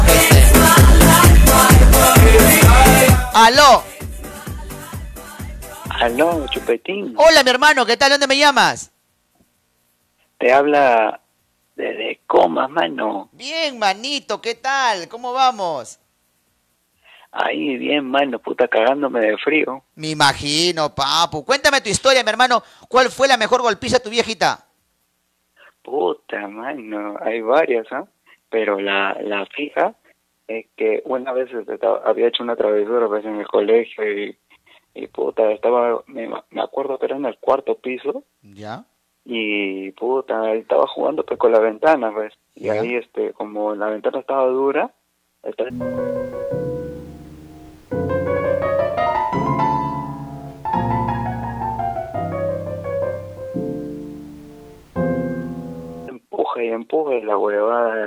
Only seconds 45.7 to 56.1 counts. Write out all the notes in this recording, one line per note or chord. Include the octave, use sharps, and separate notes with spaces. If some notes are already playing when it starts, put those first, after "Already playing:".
Already playing: E2 B2
C5 D5
C5
B4 C#5
C5
B4 C#5
D#2 D3 F3 B4
F#2 D3 F3 B4
C5
B4 C#5
C#5
C5 D5
C#5 D#5
D5 E5
D#5 F5
A#5
A5 B5
D2 C#3 F3 B5
C6
A5 B5
A5
C2 A#2 F3 G#5 A#5
A5 B5
G#5 A#5
F#5 G#5
G#5 A#5
G5 A5
F5 G5
E5 F#5
G2 E3 D#5 F5
C#5 D#5
C5 D5
C5 D5
B4 C#5
C5 D5
C5
D2 D3 F3
E2 C3 F3 C5